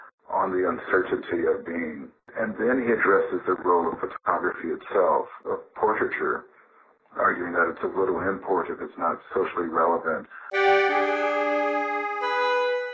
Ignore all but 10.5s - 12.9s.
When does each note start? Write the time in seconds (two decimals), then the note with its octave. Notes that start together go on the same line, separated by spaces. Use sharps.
10.53 G4 D5 F#5 G5
10.89 D4 G#4
12.22 B4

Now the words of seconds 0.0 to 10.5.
On the Uncertainty of Being. And then he addresses the role of photography itself, of portraiture, arguing that it's of little import if it's not socially relevant